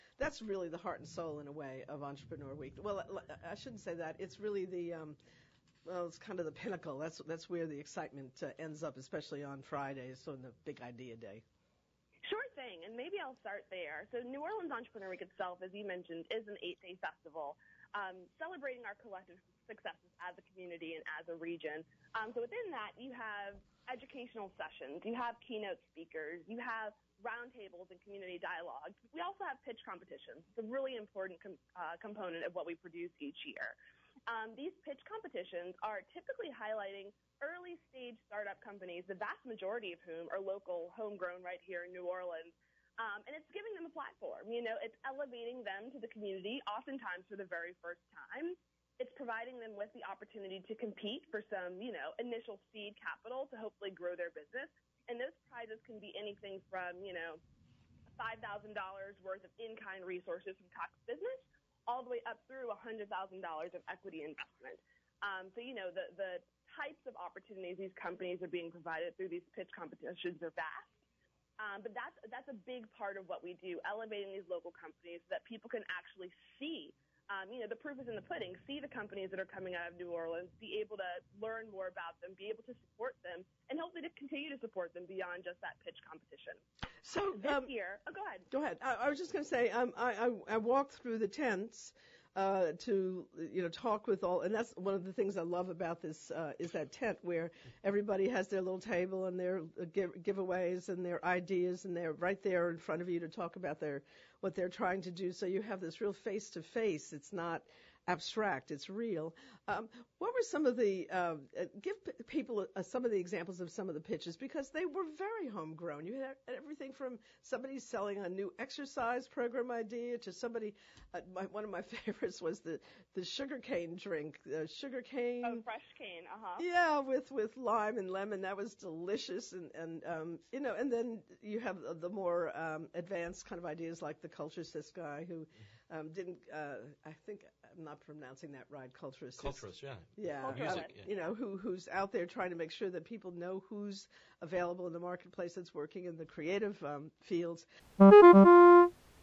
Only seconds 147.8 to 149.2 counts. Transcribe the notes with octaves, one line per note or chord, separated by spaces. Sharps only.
G3
G#4
F4
G3
F4